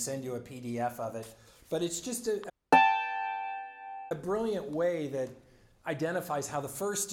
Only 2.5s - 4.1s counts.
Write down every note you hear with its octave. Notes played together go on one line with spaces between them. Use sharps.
G5 A5